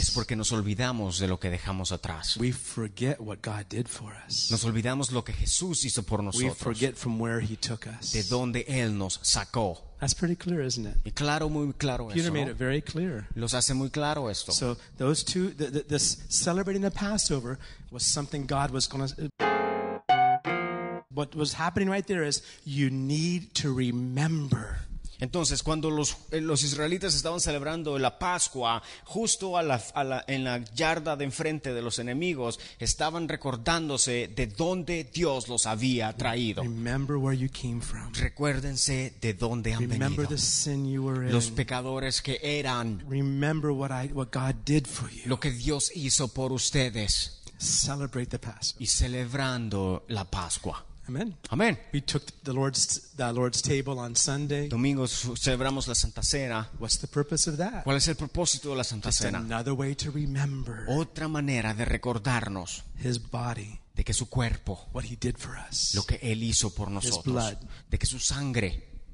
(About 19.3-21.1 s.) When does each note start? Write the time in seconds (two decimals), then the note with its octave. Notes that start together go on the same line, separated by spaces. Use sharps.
19.39 F#2 A3 A#3 C4 G#4
20.09 C3 F#5
20.45 E2 F3 A#3